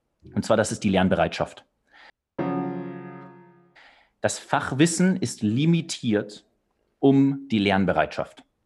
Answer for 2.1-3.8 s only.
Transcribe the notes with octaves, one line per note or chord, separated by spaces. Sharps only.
C#3 F3 F#3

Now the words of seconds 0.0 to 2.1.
Und zwar, das ist die Lernbereitschaft.